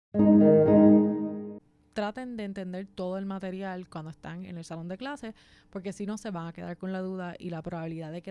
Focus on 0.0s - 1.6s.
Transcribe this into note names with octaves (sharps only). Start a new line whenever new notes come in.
G#3 D#4
D#3
G#3 D#4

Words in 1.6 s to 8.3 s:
traten de entender todo el material cuando están en el salón de clase, porque si no se van a quedar con la duda y la probabilidad de que